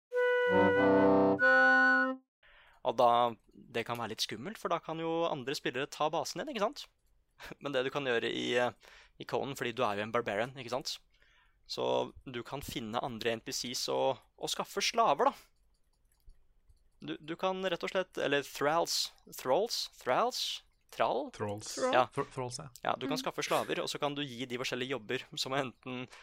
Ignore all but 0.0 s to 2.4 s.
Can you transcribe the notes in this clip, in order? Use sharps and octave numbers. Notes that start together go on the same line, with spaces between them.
B4
G2 F#3
G2 C3
C4 F#6